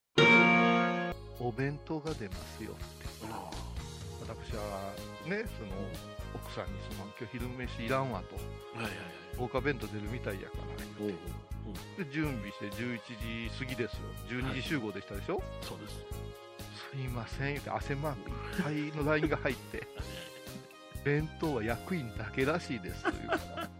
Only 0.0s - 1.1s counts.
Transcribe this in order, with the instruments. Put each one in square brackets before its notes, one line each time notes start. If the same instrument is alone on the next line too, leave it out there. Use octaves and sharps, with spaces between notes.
[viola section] F3 A#3 C#5 [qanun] A#4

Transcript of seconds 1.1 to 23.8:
お弁当が出ますよって。あ。私はね、その、奥さんにその、今日昼飯いらんわと、豪華弁当出るみたいやから、おう おうで、準備して11時過ぎですよ。12時集合でしたでしょ、そうです。すいません、言うて汗マークいっぱいの LINE が入って、弁当は役員だけらしいです、言う。から。